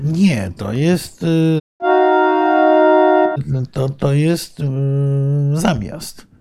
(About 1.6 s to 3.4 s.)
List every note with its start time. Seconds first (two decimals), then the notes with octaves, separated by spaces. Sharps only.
1.83 D#4 F#4 F5